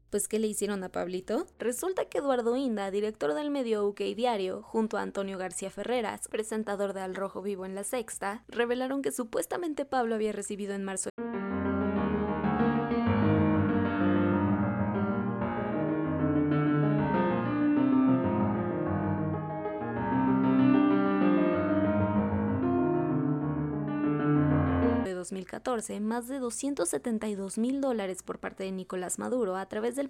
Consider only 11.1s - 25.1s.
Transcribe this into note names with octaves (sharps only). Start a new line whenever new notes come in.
A#3
G3
F2
G3
G#3
D#2
G#3
D#2
D2
A#3
A#3
A#3
G#1
D#3
G#1
G2
A#3
G2
F3
G2
G#2
A#1
A#1
G#2
G3
A#2
A#2
A#1
G#3
D#3
D#3
F2
D3
D3
D3
D3
G#3
C2
F3
A#2
D4
D4
C3
C3
F3
G#2
A#1
F3
D#3
G1
D#3
D#3
G#4
D#4
G#4
A#2
C2
C3
G3
C3
D4
G4
G3
D4
F3
D#4
G2
D#4
G#2
G#2
G#1
G#1
C3
F4
D#3
C3
D3
D3
D#2
D3
G#3
D4
D3
D3
F2
F1
F2
A#3